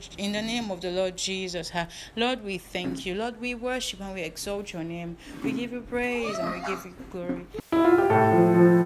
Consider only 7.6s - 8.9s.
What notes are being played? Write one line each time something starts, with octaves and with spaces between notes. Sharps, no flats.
E4
F4
G4
A2 A4
F3
F3